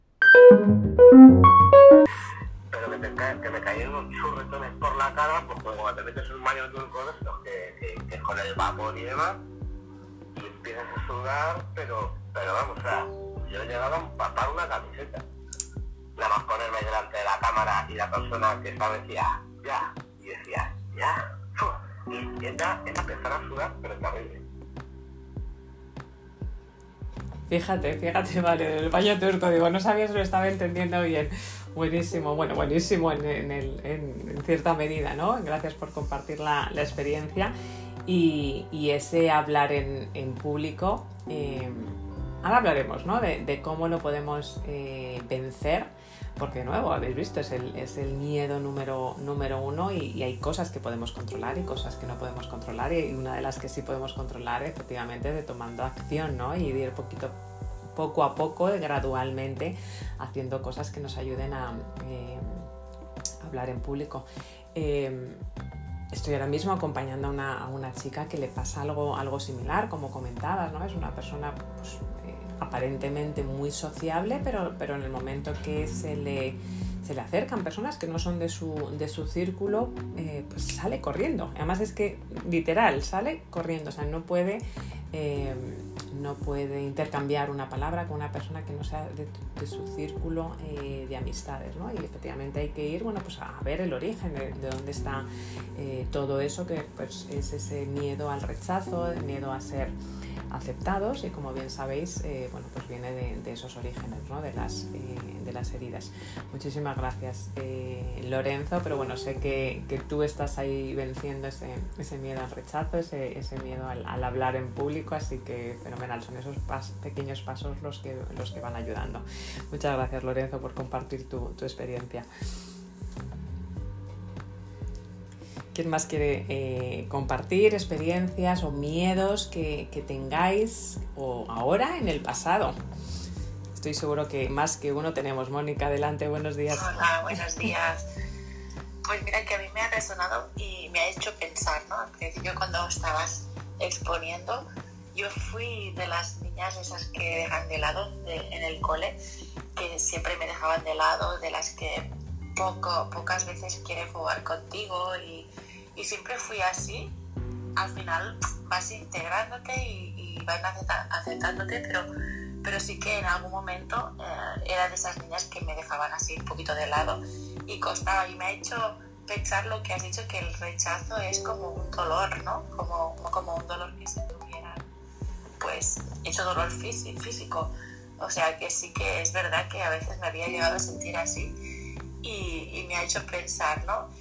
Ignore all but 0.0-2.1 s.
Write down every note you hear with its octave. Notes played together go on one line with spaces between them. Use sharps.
G6
B4
G#3
G#2
D#2
B4
C4
F#2
C#6
F#2
C#5
D#4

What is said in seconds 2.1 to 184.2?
pero que, te que me caen unos churretones por la cara, pues cuando te metes un baño turco de estos, que, que, con el vapor y demás, y empiezas a sudar, pero, pero vamos, o sea, yo he llegado a empapar una camiseta. Nada más ponerme delante de la cámara y la persona que estaba decía, ya, y decía, ya, y ella, empezar a sudar, pero terrible. Fíjate, fíjate, vale, el baño turco, digo, no sabía si lo estaba entendiendo bien. Buenísimo, bueno, buenísimo en, en, cierta medida, ¿no? Gracias por compartir la, la experiencia y, y, ese hablar en, público. Eh, ahora hablaremos ¿no? de, cómo lo podemos eh, vencer, porque de nuevo, habéis visto, es el, es el miedo número, número uno y, hay cosas que podemos controlar y cosas que no podemos controlar y una de las que sí podemos controlar efectivamente es de tomando acción ¿no? y ir poquito poco a poco, gradualmente, haciendo cosas que nos ayuden a eh, hablar en público. Eh, estoy ahora mismo acompañando a una, chica que le pasa algo, algo similar, como comentabas, ¿no? Es una persona pues, aparentemente muy sociable, pero, pero en el momento que se le, se le acercan personas que no son de su, de su círculo, pues sale corriendo. Además es que literal, sale corriendo, o sea, no puede no puede intercambiar una palabra con una persona que no sea de, su círculo eh, de amistades, ¿no? Y efectivamente hay que ir, bueno, pues a ver el origen de, dónde está eh, todo eso, que pues, es ese miedo al rechazo, el miedo a ser aceptados y como bien sabéis, eh, bueno, pues viene de, esos orígenes, ¿no? de, las, eh, de las heridas. Muchísimas gracias, eh, Lorenzo, pero bueno, sé que, que, tú estás ahí venciendo ese, ese miedo al rechazo, ese, ese miedo al, hablar en público, así que fenomenal, son esos pequeños pasos los que, los que van ayudando. Muchas gracias, Lorenzo, por compartir tu, tu experiencia. ¿Quién más quiere eh, compartir experiencias o miedos que, tengáis o ahora en el pasado? Estoy seguro que más que uno tenemos. Mónica, adelante, buenos días. Hola, buenos días. Pues mira que a mí me ha resonado y me ha hecho pensar, ¿no? Al principio cuando estabas exponiendo, yo fui de las niñas esas que dejan de lado en el cole, que siempre me dejaban de lado, de las que poco, pocas veces quieren jugar contigo y y siempre fui así. Al final vas integrándote y, vas aceptándote, pero, pero sí que en algún momento eh, era de esas niñas que me dejaban así un poquito de lado y costaba. Y me ha hecho pensar lo que has dicho, que el rechazo es como un dolor, ¿no? Como, como un dolor que se tuviera, pues, hecho dolor físico. O sea que sí que es verdad que a veces me había llegado a sentir así y, me ha hecho pensar, ¿no?